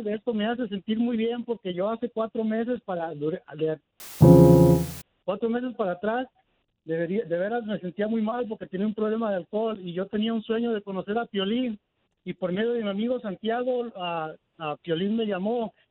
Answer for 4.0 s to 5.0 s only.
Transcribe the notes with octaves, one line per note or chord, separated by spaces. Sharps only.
E2 C#3 F3 C4